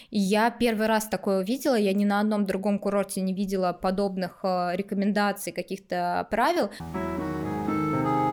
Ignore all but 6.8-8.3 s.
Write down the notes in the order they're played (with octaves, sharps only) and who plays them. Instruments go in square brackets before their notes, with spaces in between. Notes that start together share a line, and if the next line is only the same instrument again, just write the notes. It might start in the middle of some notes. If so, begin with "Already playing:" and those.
Already playing: [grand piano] E2
[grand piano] F#3 [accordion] E4
[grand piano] D#3 [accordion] F#4
[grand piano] G#2 [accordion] G#4
[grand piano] D#3 [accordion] A4
[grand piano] C3
[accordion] G#4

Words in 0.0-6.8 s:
И я первый раз такое увидела, я ни на одном другом курорте не видела подобных рекомендаций, каких-то правил.